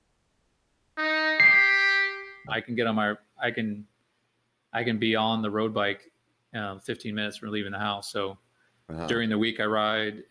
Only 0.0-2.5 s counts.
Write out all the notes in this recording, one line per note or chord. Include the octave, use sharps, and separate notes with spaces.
D#4
G4 C7